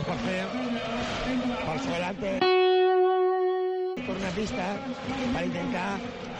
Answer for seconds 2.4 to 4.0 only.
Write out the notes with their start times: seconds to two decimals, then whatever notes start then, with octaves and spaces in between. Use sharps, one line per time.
2.41 F#4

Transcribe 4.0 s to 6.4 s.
torna a pista per intentar